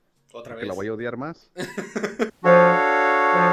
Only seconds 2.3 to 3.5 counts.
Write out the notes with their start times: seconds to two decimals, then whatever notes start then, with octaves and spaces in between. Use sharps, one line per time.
2.43 F3 D4 F#4 A4 C#5 F5
3.34 F3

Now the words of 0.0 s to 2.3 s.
Otra vez. Que la voy a odiar más.